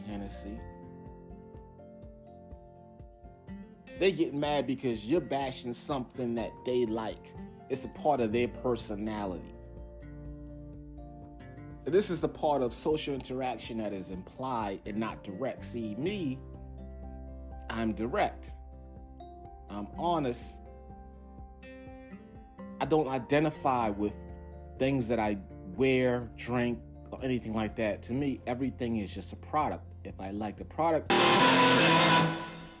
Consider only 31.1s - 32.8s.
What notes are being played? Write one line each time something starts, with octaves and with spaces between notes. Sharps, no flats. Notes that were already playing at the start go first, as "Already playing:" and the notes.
Already playing: A#2 G3
C5
F2 C3 A#3 B4
A#4
B4
G#2 E3 C5
B4
C5
B4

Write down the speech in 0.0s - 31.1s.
Hennessy. They get mad because you're bashing something that they like. It's a part of their personality. This is the part of social interaction that is implied and not direct. See, me, I'm direct. I'm honest. I don't identify with things that I wear, drink, or anything like that. To me, everything is just a product. If I like the product,